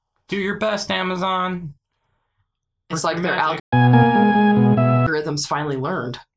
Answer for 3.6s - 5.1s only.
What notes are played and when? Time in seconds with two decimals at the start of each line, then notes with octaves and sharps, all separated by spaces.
3.72 B2 G#5
3.93 A#3 G#5
4.15 G#3
4.35 G#3
4.57 B2
4.77 B2 E5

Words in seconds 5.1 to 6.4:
algorithms finally learned.